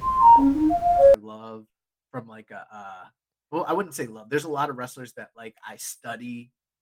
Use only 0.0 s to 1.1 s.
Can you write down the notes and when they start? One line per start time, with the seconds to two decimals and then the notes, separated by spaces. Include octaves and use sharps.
0.01 C6
0.20 A#5
0.37 C#4
0.54 D#4
0.70 F5
0.84 F5
0.98 C#5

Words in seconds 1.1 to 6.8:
love from like a uh well i wouldn't say love there's a lot of wrestlers that like i study